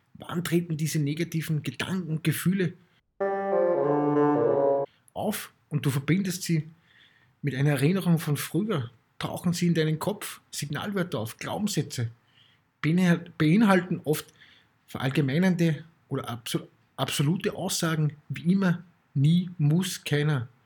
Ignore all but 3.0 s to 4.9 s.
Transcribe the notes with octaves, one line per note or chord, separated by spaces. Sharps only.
G3
F3
C#3
D3
D3
A#2
C#3